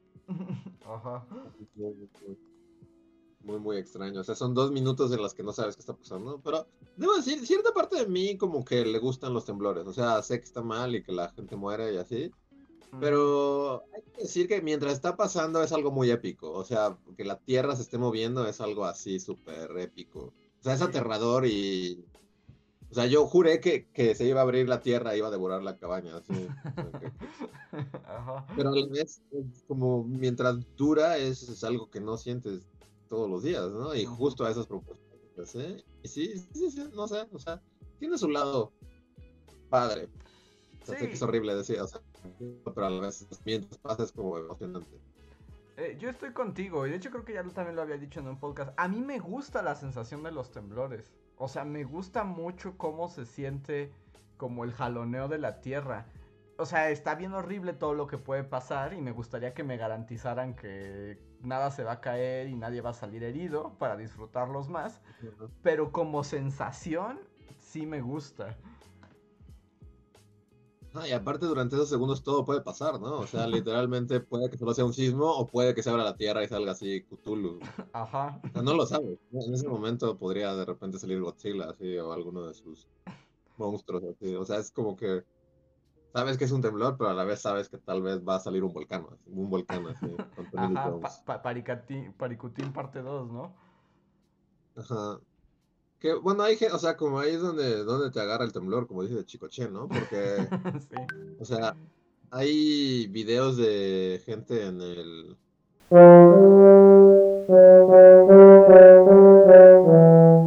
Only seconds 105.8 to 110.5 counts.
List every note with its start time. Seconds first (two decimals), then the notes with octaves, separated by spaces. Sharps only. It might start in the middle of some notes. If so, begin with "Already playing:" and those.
105.93 F3
106.31 G3
107.49 F#3
107.88 F#3
108.28 G3
108.67 F#3
109.06 G3
109.46 F#3
109.85 E3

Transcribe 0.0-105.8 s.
Ajá. Muy, muy extraño. O sea, son dos minutos en los que no sabes qué está pasando. Pero debo decir, cierta parte de mí como que le gustan los temblores. O sea, sé que está mal y que la gente muere y así. Pero hay que decir que mientras está pasando es algo muy épico. O sea, que la tierra se esté moviendo es algo así súper épico. O sea, es aterrador y o sea, yo juré que, se iba a abrir la tierra, iba a devorar la cabaña. Así, Pero a la vez, como mientras dura, es, algo que no sientes todos los días, ¿no? Y justo a esas propuestas. ¿eh? Y sí, sí, sí, no sé, o sea, tiene su lado padre. O sea, sé que es horrible decir, o sea, pero a la vez, mientras pasa, es como emocionante. Eh, yo estoy contigo, y de hecho creo que ya también lo había dicho en un podcast. A mí me gusta la sensación de los temblores. O sea, me gusta mucho cómo se siente como el jaloneo de la tierra. O sea, está bien horrible todo lo que puede pasar y me gustaría que me garantizaran que nada se va a caer y nadie va a salir herido para disfrutarlos más. Pero como sensación, sí me gusta. Ah, y aparte durante esos segundos todo puede pasar, ¿no? O sea, literalmente puede que solo sea un sismo o puede que se abra la tierra y salga así Cthulhu. Ajá. O sea, no lo sabes. En ese momento podría de repente salir Godzilla así o alguno de sus monstruos así. O sea, es como que sabes que es un temblor, pero a la vez sabes que tal vez va a salir un volcán, un volcán así. Ajá, Paricutín parte 2, ¿no? Ajá. Que bueno, hay o sea, como ahí es donde, donde te agarra el temblor, como dice de Chicoche, ¿no? Porque, sí. o sea, hay videos de gente en el,